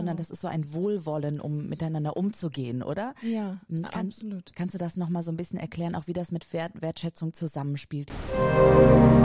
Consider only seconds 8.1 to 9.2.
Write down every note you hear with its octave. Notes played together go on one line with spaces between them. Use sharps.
C2 C3 D#3 G3 A#3 C5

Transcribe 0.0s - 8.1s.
sondern das ist so ein Wohlwollen, um miteinander umzugehen, oder? Ja, hm, Kann, absolut. Kannst du das nochmal so ein bisschen erklären, auch wie das mit Wert, Wertschätzung zusammenspielt,